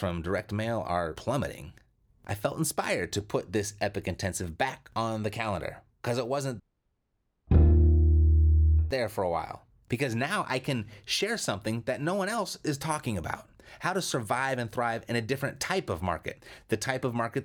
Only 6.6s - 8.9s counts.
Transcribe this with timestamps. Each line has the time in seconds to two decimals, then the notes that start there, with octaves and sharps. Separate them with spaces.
7.51 D#2 F4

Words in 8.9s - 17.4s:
there for a while. Because now I can share something that no one else is talking about. How to survive and thrive in a different type of market, the type of market